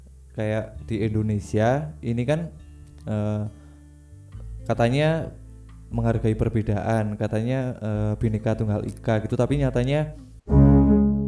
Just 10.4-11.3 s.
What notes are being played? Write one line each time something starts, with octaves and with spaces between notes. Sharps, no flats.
C#2 C#3 G#3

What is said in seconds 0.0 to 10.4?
kayak di Indonesia ini kan uh, katanya menghargai perbedaan katanya uh, bineka tunggal ika gitu tapi nyatanya